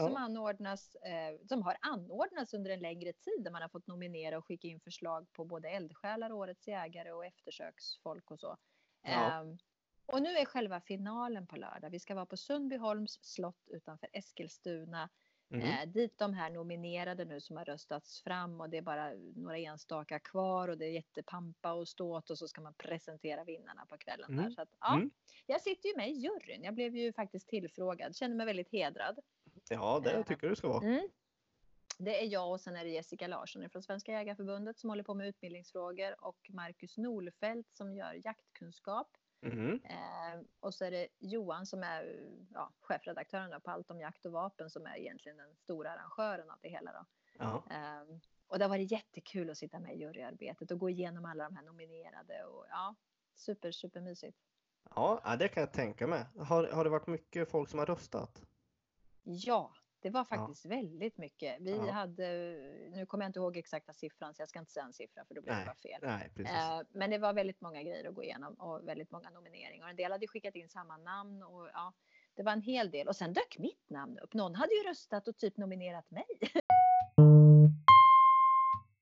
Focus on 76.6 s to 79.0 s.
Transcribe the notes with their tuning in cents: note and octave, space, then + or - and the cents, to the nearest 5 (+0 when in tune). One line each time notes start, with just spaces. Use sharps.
F#5 -10
D3 +45
C6 +20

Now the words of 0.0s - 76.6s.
Som, anordnas, eh, som har anordnats under en längre tid där man har fått nominera och skicka in förslag på både eldsjälar, årets jägare och eftersöksfolk och så. Ja. Och nu är själva finalen på lördag. Vi ska vara på Sundbyholms slott utanför Eskilstuna. Mm. Eh, dit de här nominerade nu som har röstats fram och det är bara några enstaka kvar och det är jättepampa och ståt och så ska man presentera vinnarna på kvällen. Mm. Där. Så att, ja, Mm. Jag sitter ju med i juryn. Jag blev ju faktiskt tillfrågad. Känner mig väldigt hedrad. Ja, det tycker du ska vara. Mm. Det är jag och sen är det Jessica Larsson från Svenska Jägareförbundet som håller på med utbildningsfrågor och Marcus Nolfelt som gör jaktkunskap. Mm. Eh, och så är det Johan som är ja, chefredaktören på Allt om jakt och vapen som är egentligen den stora arrangören av det hela. Då. Ja. Eh, och det har varit jättekul att sitta med i juryarbetet och gå igenom alla de här nominerade och ja, super, super mysigt. Ja, ja, det kan jag tänka mig. Har, har det varit mycket folk som har röstat? Ja, det var faktiskt väldigt mycket. Vi Ja. hade, nu kommer jag inte ihåg exakta siffran så jag ska inte säga en siffra för då blir det bara fel. Nej. Eh, Men det var väldigt många grejer att gå igenom och väldigt många nomineringar. En del hade skickat in samma namn och ja, det var en hel del. Och sen dök mitt namn upp. Någon hade ju röstat och typ nominerat mig.